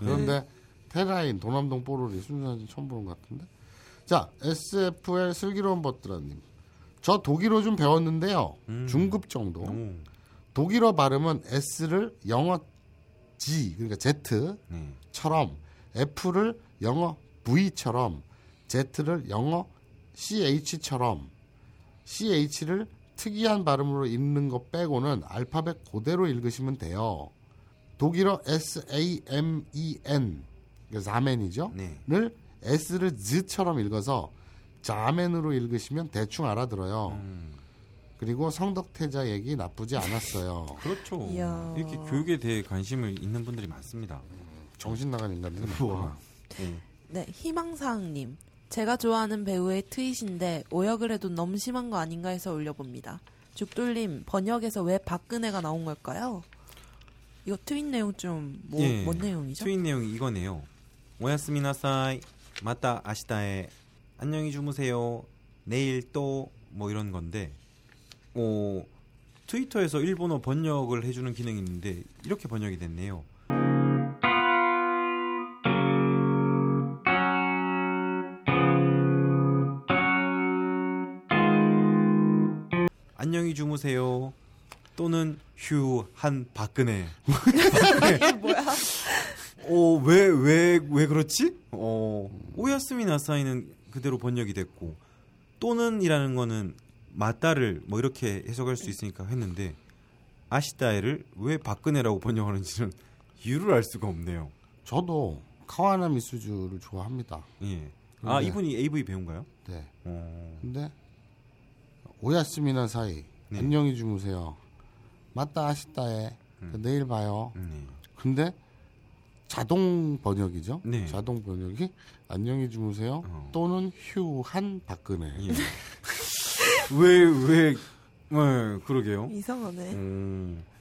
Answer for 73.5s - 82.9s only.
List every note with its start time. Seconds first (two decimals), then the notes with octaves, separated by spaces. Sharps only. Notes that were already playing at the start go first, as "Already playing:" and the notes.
Already playing: C#3 F3 A#3 D#4 G#4
74.24 B3 F4 B4
75.65 C#3 F#3 A#3
77.07 F#3 C#4 F#4
78.48 C#3 F3 B3
79.90 F#3 C#4 F#4 C#5
81.31 D#3 G#3 B3 F4
82.73 F3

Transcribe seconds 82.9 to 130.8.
안녕히 주무세요. 또는 휴, 한, 박근혜. 이게 뭐야? 어, 왜, 왜, 왜 그렇지? 어, 오야스미 나사이는 그대로 번역이 됐고, 또는이라는 거는 맞다를 뭐 이렇게 해석할 수 있으니까 했는데, 아시다에를 왜 박근혜라고 번역하는지는 이유를 알 수가 없네요. 저도 카와나 미스주를 좋아합니다. 예. 아, 네. 이분이 AV 배우인가요? 네. 어, 근데 오야스미나 사이 네. 안녕히 주무세요. 맞다 아시다에 내일 봐요. 네. 근데 자동 번역이죠. 네. 자동 번역이 안녕히 주무세요. 어. 또는 휴한 박근혜. 예. 왜, 왜, 네, 그러게요. 이상하네. 음,